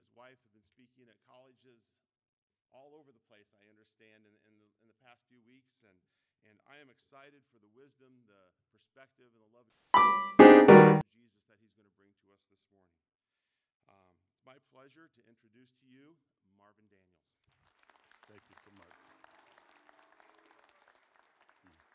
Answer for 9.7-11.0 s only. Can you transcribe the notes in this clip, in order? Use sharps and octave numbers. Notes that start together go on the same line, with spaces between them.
B5 D6
B3 C4 D4 D#4 G4 G#4
D#3 G3 F#4 A#4 B4 D5